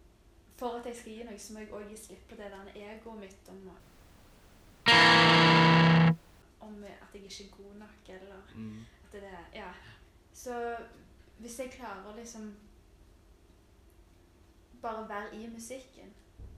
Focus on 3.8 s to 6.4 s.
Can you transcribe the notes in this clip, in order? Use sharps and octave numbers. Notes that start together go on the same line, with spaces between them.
E3 A#3